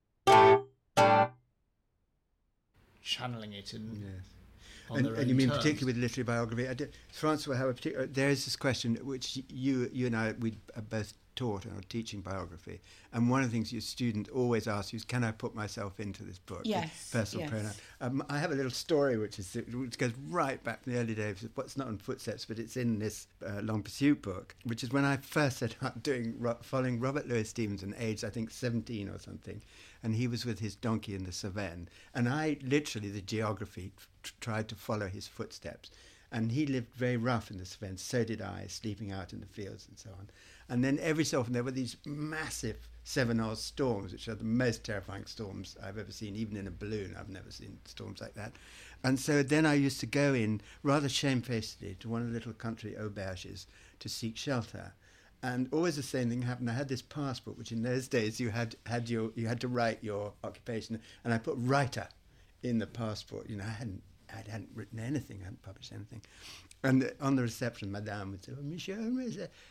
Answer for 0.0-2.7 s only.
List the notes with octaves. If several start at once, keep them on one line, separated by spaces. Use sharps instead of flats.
A2 A3 G4
A2 G3 D4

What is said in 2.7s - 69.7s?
channeling it in. Yes. And, and, you mean terms. particularly with literary biography? I did, Frances will have a particular. There is this question which you you and I we both taught and teaching biography. And one of the things your student always asks you is, "Can I put myself into this book?" Yes, personal yes. pronoun. Um, I have a little story which is which goes right back to the early days. What's not on footsteps, but it's in this uh, Long Pursuit book, which is when I first set up doing following Robert Louis Stevenson, aged I think seventeen or something, and he was with his donkey in the Cevennes, and I literally the geography t- tried to follow his footsteps. And he lived very rough in this event. So did I, sleeping out in the fields and so on. And then every so often there were these massive Cevennes storms, which are the most terrifying storms I've ever seen, even in a balloon. I've never seen storms like that. And so then I used to go in rather shamefacedly to one of the little country auberges to seek shelter. And always the same thing happened. I had this passport, which in those days you had, had your you had to write your occupation, and I put writer in the passport. You know, I hadn't I hadn't written anything, I hadn't published anything. And on the reception, Madame would say, oh, Monsieur,